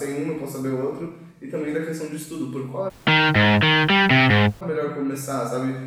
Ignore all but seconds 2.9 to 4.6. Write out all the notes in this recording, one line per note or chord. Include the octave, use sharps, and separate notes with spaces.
D#3
G#2
D#3
G3
C3
G#2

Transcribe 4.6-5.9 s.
é melhor começar, sabe?